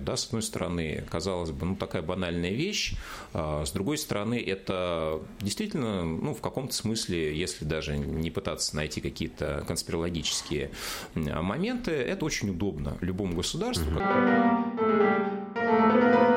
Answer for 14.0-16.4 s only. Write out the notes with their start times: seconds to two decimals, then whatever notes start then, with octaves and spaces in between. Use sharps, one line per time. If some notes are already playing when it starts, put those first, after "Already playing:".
Already playing: G3 G4
14.10 B3 B4
14.26 A#3 A#4
14.77 A3 A4
14.89 G#3 G#4
15.00 G3 G4
15.56 A#3 A#4
15.67 A3 A4
15.79 A3 A4
15.90 B3 B4
16.01 A#3 A#4
16.13 B3 B4